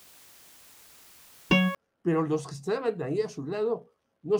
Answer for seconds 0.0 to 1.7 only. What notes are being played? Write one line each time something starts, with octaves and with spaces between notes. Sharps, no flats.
F#3 C#5